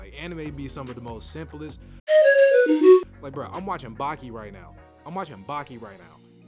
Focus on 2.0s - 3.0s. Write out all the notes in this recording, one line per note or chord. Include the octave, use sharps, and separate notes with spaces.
D#5
C#5
C#5
B4
D#4
F#4